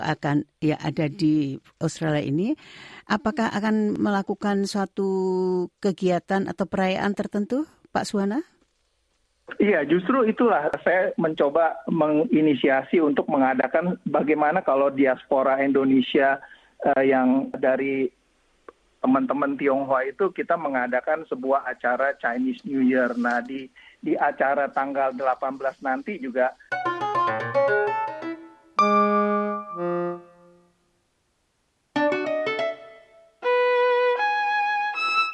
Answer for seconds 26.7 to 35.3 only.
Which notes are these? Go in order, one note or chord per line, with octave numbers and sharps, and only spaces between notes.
F#5
F4
G#4
F4
A2
A#2
C#4
G#3
A4
D#4
E4
G#3 D6
F3
D4
F#4
D#5
A4
E5
B4
G#5
E6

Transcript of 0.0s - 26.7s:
akan ya ada di Australia ini, apakah akan melakukan suatu kegiatan atau perayaan tertentu, Pak Suwana? Iya, justru itulah saya mencoba menginisiasi untuk mengadakan bagaimana kalau diaspora Indonesia uh, yang dari teman-teman Tionghoa itu kita mengadakan sebuah acara Chinese New Year. Nah, di di acara tanggal 18 nanti juga